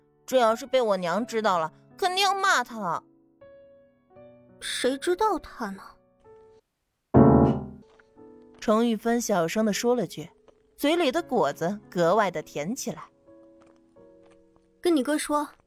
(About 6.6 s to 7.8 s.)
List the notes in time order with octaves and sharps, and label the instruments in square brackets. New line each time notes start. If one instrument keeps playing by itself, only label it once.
[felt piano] E1 D#2 C#3 E3 A3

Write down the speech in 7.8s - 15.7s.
程玉芬小声的说了句，嘴里的果子格外的甜起来。跟你哥说，